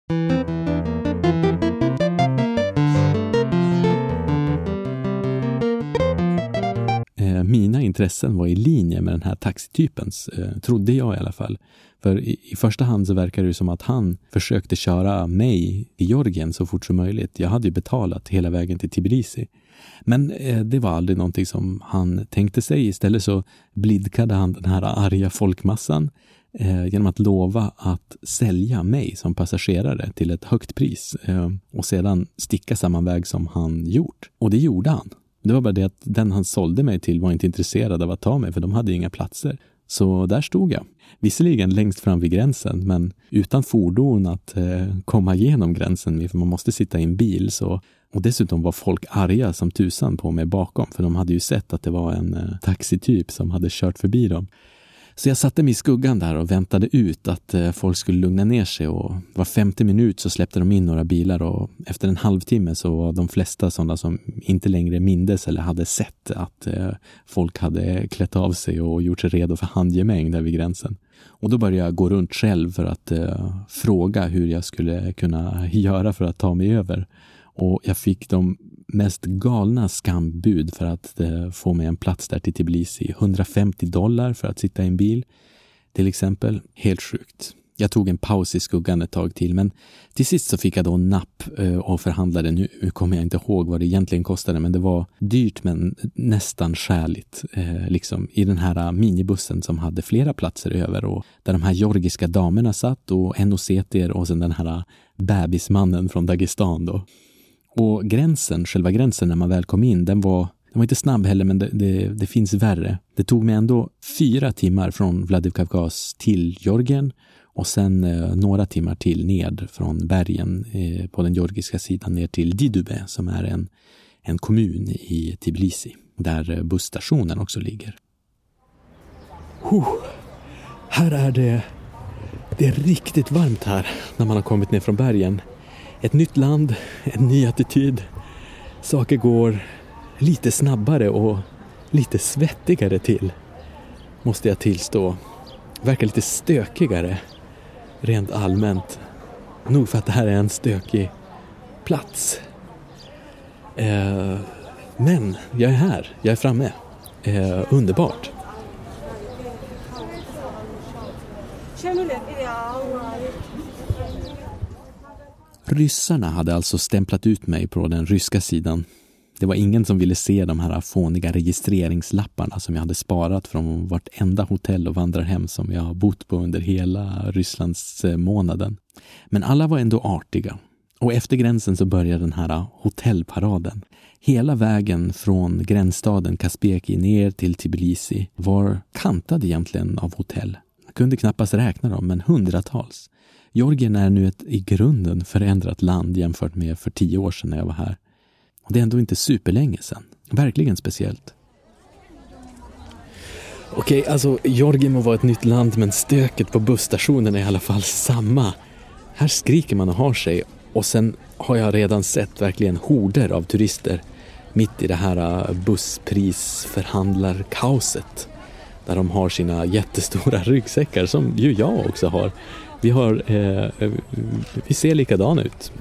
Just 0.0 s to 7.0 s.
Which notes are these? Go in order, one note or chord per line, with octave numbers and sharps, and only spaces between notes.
E3
E2 C4
E3
E2 D4
A#3
F2 D4
E3 F4
F2 G4
A#3 E4
C3 E4
F3 D5
C3 F5
A#3 E5
G2 D5
D3
G2 C5
A3
C3 A#4
F3
C3
A4
A#3
E2
D3
E2
G3
C3
G3
C3
A#3
A#3 A#4
D3
A#4
E2 C5
F3
A#2 E5
G3 E5
F5
A#2
G5